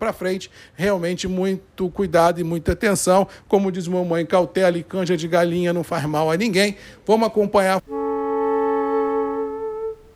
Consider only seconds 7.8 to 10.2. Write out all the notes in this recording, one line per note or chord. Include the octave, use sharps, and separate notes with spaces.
C#4 A4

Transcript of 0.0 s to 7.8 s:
para frente, realmente muito cuidado e muita atenção. Como diz mamãe, cautela e canja de galinha não faz mal a ninguém. Vamos acompanhar